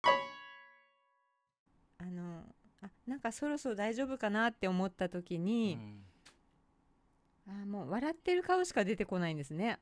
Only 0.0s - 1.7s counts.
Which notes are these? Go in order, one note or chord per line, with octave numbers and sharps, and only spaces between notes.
C#5 B5 C#6